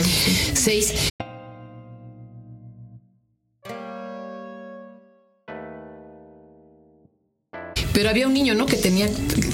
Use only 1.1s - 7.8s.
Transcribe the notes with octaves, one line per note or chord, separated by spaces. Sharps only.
B1 A#2 D#4 C5 F5 G5
G3 A#3 C#5
D#2 A3 B4
F2 D4 E4